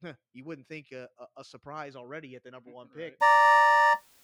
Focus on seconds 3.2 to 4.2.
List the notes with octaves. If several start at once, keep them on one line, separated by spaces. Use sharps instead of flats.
D5 A#5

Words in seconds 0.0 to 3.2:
you wouldn't think a, a, surprise already at the number one pick, Right.